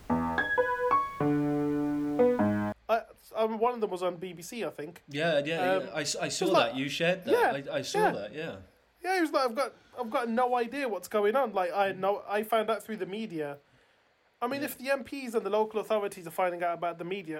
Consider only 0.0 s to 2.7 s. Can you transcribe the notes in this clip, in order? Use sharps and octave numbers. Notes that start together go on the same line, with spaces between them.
E2
G#6
B4
C#6
D3
B3
G#2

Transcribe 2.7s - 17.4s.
I, um, one of them was on BBC, I think. Yeah, yeah, Um, yeah. I, I saw that. like- you shared that. Yeah, I, I saw yeah. that, yeah. Yeah, he was like, "I've got, I've got no idea what's going on." Like I know, I found out through the media. I mean, if the MPs and the local authorities are finding out about the media,